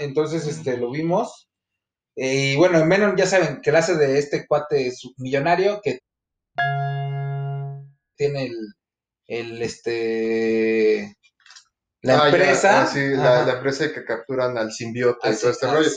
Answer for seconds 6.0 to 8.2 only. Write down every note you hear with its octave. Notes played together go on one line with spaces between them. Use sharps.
C#3 F5 G#6